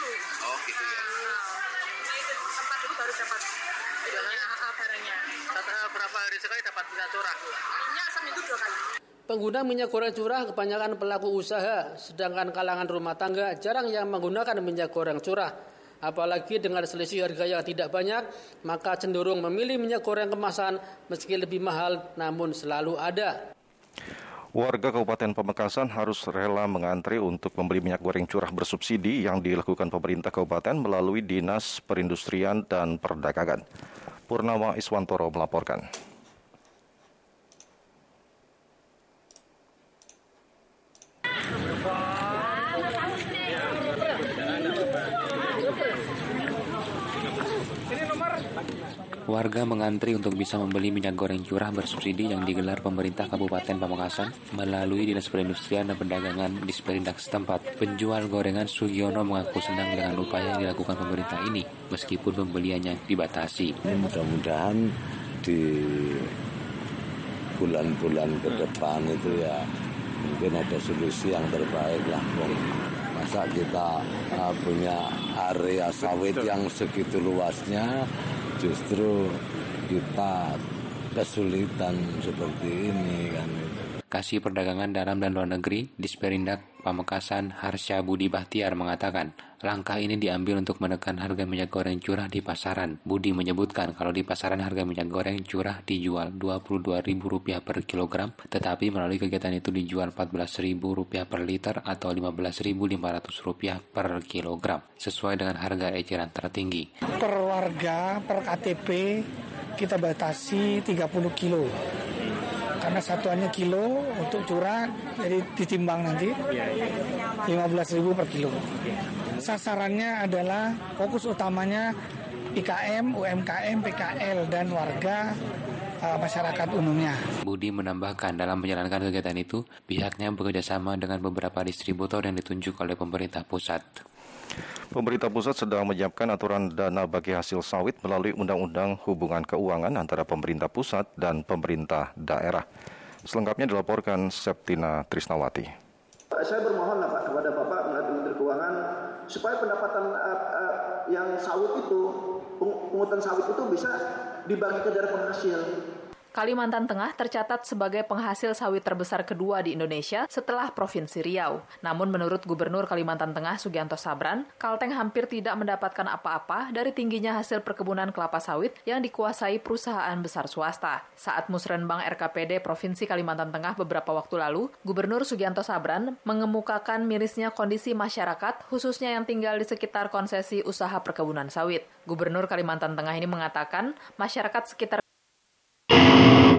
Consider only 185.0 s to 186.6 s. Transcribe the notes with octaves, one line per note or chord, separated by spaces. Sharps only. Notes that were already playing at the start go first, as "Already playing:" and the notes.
C4 C#4 E4 F4 G#4 A#4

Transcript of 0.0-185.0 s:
Sekali dapat minyak curah? Minyak seminggu dua kali. Pengguna minyak goreng curah kebanyakan pelaku usaha, sedangkan kalangan rumah tangga jarang yang menggunakan minyak goreng curah. Apalagi dengan selisih harga yang tidak banyak, maka cenderung memilih minyak goreng kemasan meski lebih mahal namun selalu ada. Warga Kabupaten Pamekasan harus rela mengantri untuk membeli minyak goreng curah bersubsidi yang dilakukan pemerintah kabupaten melalui Dinas Perindustrian dan Perdagangan. Purnama Iswantoro melaporkan. Warga mengantri untuk bisa membeli minyak goreng curah bersubsidi yang digelar pemerintah Kabupaten Pamekasan melalui Dinas Perindustrian dan Perdagangan di Sperindak setempat. Penjual gorengan Sugiono mengaku senang dengan upaya yang dilakukan pemerintah ini, meskipun pembeliannya dibatasi. Mudah-mudahan di bulan-bulan ke depan itu ya mungkin ada solusi yang terbaik lah. Masa kita uh, punya area sawit yang segitu luasnya justru kita kesulitan seperti ini kan. Kasih Perdagangan Dalam dan Luar Negeri, Disperindak Pamekasan Harsha Budi Bahtiar mengatakan, langkah ini diambil untuk menekan harga minyak goreng curah di pasaran. Budi menyebutkan kalau di pasaran harga minyak goreng curah dijual Rp22.000 per kilogram, tetapi melalui kegiatan itu dijual Rp14.000 per liter atau Rp15.500 per kilogram, sesuai dengan harga eceran tertinggi. Per warga, per KTP, kita batasi 30 kilo karena satuannya kilo untuk curah jadi ditimbang nanti 15.000 per kilo. Sasarannya adalah fokus utamanya IKM, UMKM, PKL dan warga uh, masyarakat umumnya. Budi menambahkan dalam menjalankan kegiatan itu, pihaknya bekerjasama dengan beberapa distributor yang ditunjuk oleh pemerintah pusat. Pemerintah pusat sedang menyiapkan aturan dana bagi hasil sawit melalui Undang-Undang Hubungan Keuangan antara pemerintah pusat dan pemerintah daerah. Selengkapnya dilaporkan Septina Trisnawati. Saya bermohon Pak kepada Bapak melalui Menteri Keuangan supaya pendapatan uh, uh, yang sawit itu pungutan sawit itu bisa dibagi ke daerah penghasil Kalimantan Tengah tercatat sebagai penghasil sawit terbesar kedua di Indonesia setelah Provinsi Riau. Namun menurut Gubernur Kalimantan Tengah Sugianto Sabran, Kalteng hampir tidak mendapatkan apa-apa dari tingginya hasil perkebunan kelapa sawit yang dikuasai perusahaan besar swasta. Saat Musrenbang RKPD Provinsi Kalimantan Tengah beberapa waktu lalu, Gubernur Sugianto Sabran mengemukakan mirisnya kondisi masyarakat khususnya yang tinggal di sekitar konsesi usaha perkebunan sawit. Gubernur Kalimantan Tengah ini mengatakan masyarakat sekitar